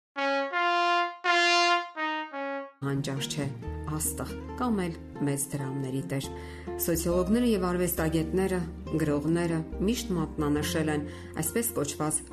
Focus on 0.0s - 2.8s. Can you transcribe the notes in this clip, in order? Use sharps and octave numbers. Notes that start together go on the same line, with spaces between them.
C#4
F4
F4
D#4
C#4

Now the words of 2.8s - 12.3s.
հանճար չէ աստղ կամ էլ մեծ դրամների տեր։ Սոցիոլոգները եւ արվեստագետները, գրողները միշտ մատնանշել են այսպես կոչված